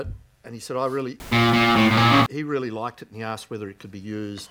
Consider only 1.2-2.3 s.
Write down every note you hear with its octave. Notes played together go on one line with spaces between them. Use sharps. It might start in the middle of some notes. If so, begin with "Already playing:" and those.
A#2
A#2
A2
A2
A#2
C#3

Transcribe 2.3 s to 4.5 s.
he really liked it, and he asked whether it could be used